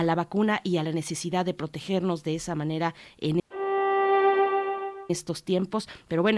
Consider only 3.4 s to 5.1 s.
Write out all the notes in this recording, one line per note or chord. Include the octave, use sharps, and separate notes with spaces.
G4